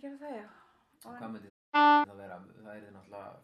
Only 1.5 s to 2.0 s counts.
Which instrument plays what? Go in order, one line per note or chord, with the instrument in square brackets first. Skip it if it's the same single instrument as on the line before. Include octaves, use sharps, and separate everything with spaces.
[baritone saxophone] D4